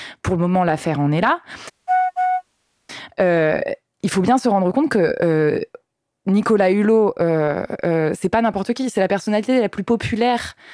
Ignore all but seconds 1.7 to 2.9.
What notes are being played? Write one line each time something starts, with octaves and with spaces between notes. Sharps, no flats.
F#5
F#5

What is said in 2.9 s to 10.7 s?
Euh, il faut bien se rendre compte que Nicolas Hulot, euh, euh, c'est pas n'importe qui, c'est la personnalité la plus populaire